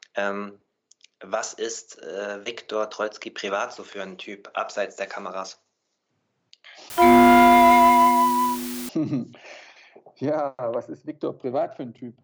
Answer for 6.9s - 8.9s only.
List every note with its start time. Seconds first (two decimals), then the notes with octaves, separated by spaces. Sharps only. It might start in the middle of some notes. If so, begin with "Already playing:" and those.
6.98 B3 F4 F5 B5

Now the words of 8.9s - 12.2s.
ja, was ist Viktor privat für ein Typ?